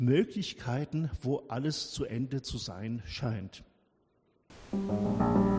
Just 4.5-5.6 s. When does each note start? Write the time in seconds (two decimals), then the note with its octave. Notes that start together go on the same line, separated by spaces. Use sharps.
4.73 G3
4.89 G#2
5.04 A#1
5.20 A#1
5.35 G3